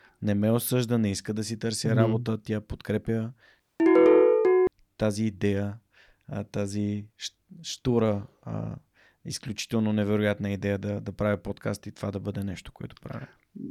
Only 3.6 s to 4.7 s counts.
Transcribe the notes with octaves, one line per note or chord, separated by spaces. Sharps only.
E4
F#4
B4
A4
F#4